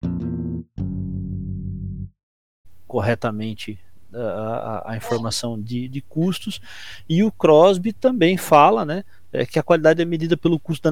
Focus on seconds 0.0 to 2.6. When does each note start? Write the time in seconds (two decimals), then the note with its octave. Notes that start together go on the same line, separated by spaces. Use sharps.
0.03 A#1 F2
0.20 E2 A#2
0.78 G1 F#2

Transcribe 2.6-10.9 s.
corretamente a, a- a informação de, de custos. E o Crosby também fala né, é, que a qualidade é medida pelo custo da